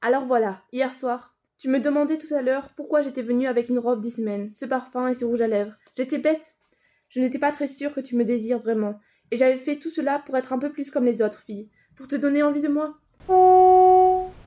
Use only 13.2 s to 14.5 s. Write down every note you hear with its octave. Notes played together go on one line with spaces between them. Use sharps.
F#4